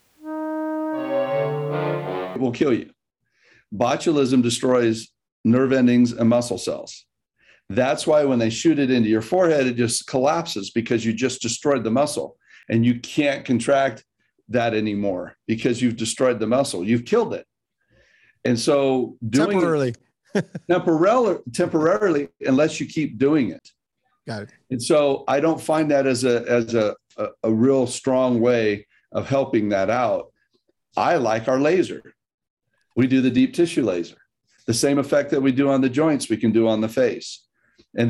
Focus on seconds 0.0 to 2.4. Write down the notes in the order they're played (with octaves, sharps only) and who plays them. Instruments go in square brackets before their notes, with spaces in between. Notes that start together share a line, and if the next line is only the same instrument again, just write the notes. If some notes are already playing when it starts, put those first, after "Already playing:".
[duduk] D#4
[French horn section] C3 C#5
[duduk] D3
[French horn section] D#3 F3 D4
F#2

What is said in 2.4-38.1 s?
will kill you. Botulism destroys nerve endings and muscle cells. That's why when they shoot it into your forehead, it just collapses because you just destroyed the muscle and you can't contract that anymore because you've destroyed the muscle. You've killed it. And so doing temporarily, temporarily, temporarily, unless you keep doing it. Got it. And so I don't find that as a as a, a, a real strong way of helping that out. I like our laser. We do the deep tissue laser. The same effect that we do on the joints, we can do on the face and